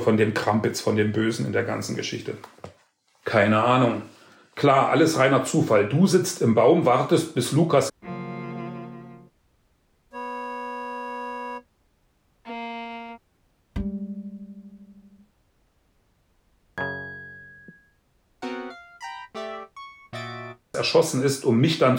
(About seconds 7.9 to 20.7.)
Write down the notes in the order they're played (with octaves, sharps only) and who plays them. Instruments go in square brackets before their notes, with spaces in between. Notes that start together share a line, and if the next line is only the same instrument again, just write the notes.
[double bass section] C#3 F#3 A#3 [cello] F3
[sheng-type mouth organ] B3 C#5
[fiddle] A#3
[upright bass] G3 G#3
[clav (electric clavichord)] F#2 C#3 [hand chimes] G#6
[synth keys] B3 C4 F#4 A#4 F#5
F5
G5 A#5 B5
A3 G4 D5 E5
C#6
A#2 F#4 D#5 E5 A6 D7